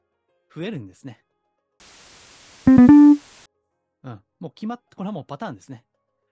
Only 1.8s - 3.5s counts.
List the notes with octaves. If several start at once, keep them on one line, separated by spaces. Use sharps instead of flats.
C4
B3
D4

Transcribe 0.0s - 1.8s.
増えるんですね。